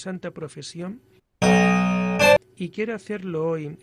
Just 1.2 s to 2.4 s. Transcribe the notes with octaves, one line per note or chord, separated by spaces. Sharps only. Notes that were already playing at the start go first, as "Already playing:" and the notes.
B1 D#4
D4 C5 A5